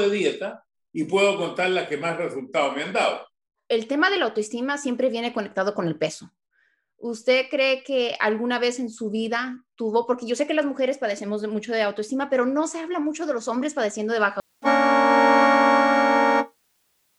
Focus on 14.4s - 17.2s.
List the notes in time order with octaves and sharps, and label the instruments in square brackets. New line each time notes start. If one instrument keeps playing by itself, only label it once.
[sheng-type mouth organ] A#3 C#4 D4 A#4 C#6